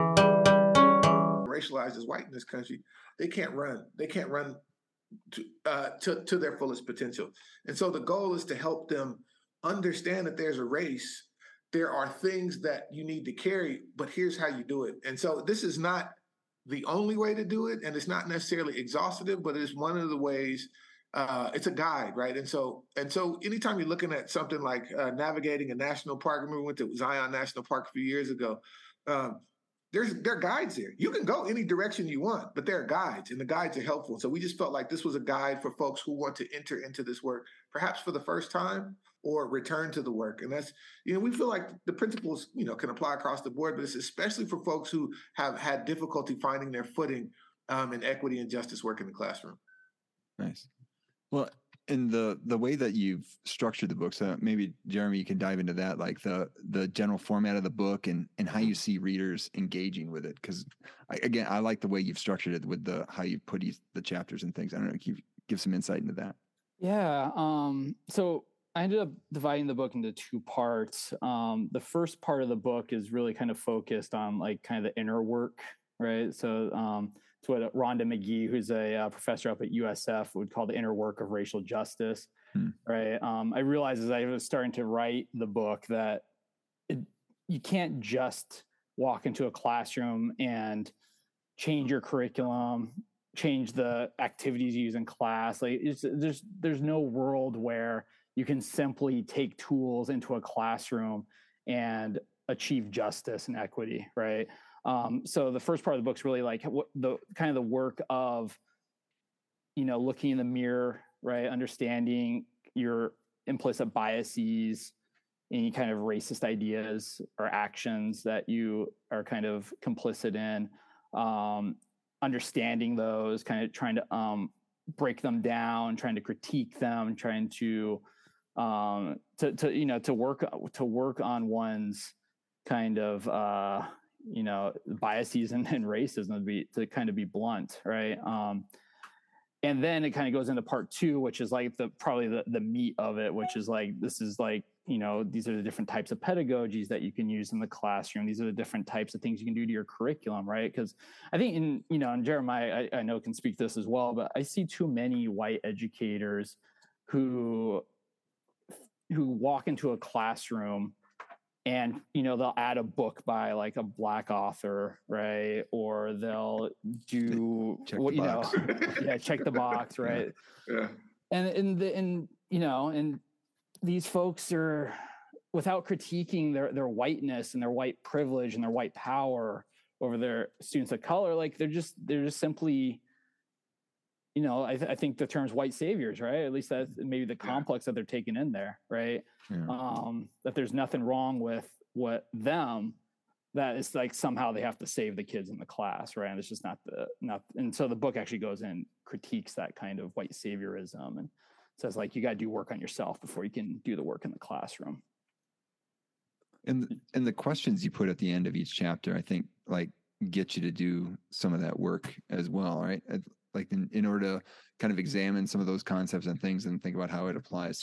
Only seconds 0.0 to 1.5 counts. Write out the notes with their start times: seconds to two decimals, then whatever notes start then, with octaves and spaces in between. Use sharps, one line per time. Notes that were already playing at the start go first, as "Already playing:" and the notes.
Already playing: E3
0.17 G3
0.46 G3
0.75 C#4
1.03 E3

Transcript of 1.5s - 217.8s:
racialized as white in this country, they can't run. They can't run to, uh, to, to their fullest potential. And so the goal is to help them understand that there's a race. There are things that you need to carry, but here's how you do it. And so this is not the only way to do it, and it's not necessarily exhaustive, but it's one of the ways. Uh, it's a guide, right? And so, and so, anytime you're looking at something like uh, navigating a national park, remember we went to Zion National Park a few years ago. Um, there's there are guides there. You can go any direction you want, but there are guides, and the guides are helpful. So we just felt like this was a guide for folks who want to enter into this work, perhaps for the first time, or return to the work. And that's, you know, we feel like the principles, you know, can apply across the board, but it's especially for folks who have had difficulty finding their footing um, in equity and justice work in the classroom. Nice. Well, in the the way that you've structured the book, so maybe Jeremy, you can dive into that, like the the general format of the book and and how you see readers engaging with it. Because again, I like the way you've structured it with the how you put these, the chapters and things. I don't know, can you give some insight into that? Yeah. Um, so I ended up dividing the book into two parts. Um, the first part of the book is really kind of focused on like kind of the inner work, right? So um, it's what Rhonda Magee, who's a uh, professor up at USF, would call the inner work of racial justice, hmm. right? Um, I realized as I was starting to write the book that it, you can't just walk into a classroom and change your curriculum, change the activities you use in class. Like there's there's no world where you can simply take tools into a classroom and achieve justice and equity, right? Um, so the first part of the book's really like what the kind of the work of, you know, looking in the mirror, right, understanding your implicit biases, any kind of racist ideas or actions that you are kind of complicit in, um, understanding those, kind of trying to um, break them down, trying to critique them, trying to um, to to you know to work to work on one's kind of uh, you know biases and, and racism to be to kind of be blunt, right? Um, and then it kind of goes into part two, which is like the probably the the meat of it, which is like this is like you know these are the different types of pedagogies that you can use in the classroom these are the different types of things you can do to your curriculum right because i think in you know and jeremiah I, I, know can speak this as well but i see too many white educators who who walk into a classroom and you know they'll add a book by like a black author right or they'll do check what you box. know yeah check the box right yeah, yeah. and in the and you know and these folks are without critiquing their their whiteness and their white privilege and their white power over their students of color like they're just they're just simply you know i, th- I think the term's white saviors right? At least that's maybe the complex yeah. that they're taking in there right? Yeah. um that there's nothing wrong with what them that it's like somehow they have to save the kids in the class right? And it's just not the not and so the book actually goes and critiques that kind of white saviorism and says like you got to do work on yourself before you can do the work in the classroom. And and the questions you put at the end of each chapter i think like get you to do some of that work as well right like in, in order to kind of examine some of those concepts and things and think about how it applies